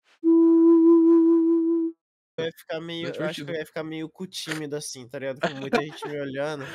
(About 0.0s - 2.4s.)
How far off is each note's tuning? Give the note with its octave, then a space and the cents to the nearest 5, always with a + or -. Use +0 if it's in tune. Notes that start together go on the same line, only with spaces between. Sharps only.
E4 +10